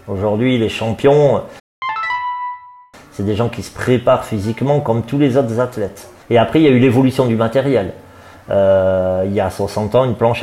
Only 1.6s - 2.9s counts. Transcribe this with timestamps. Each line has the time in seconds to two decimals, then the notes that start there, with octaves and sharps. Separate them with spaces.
1.82 C6
1.89 A5
1.96 E6
2.03 B6
2.10 B5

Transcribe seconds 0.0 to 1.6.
Aujourd'hui les champions,